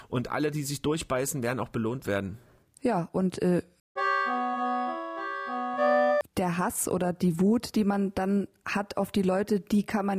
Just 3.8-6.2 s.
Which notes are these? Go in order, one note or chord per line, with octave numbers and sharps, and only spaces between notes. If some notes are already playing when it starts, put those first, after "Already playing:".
G4 C#5
B3
B3
E4
G4
B3
B3 D5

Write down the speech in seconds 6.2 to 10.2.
der Hass oder die Wut, die man dann hat auf die Leute, die kann man